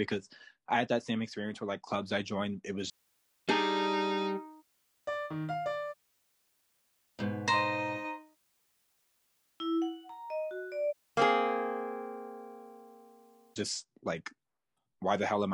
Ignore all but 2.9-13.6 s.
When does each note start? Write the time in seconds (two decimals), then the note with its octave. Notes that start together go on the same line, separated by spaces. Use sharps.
3.49 G3 D4 D#4 G#4
5.07 D5
5.30 D#3
5.49 F5
5.66 D5
7.19 G#2 B2
7.48 D#4 C5 D#5 A#5
9.60 E4
9.82 F#5
10.09 A#5
10.30 D#5
10.51 F#4
10.72 D5
11.17 A#3 C4 G#4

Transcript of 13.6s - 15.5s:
just like, why the hell am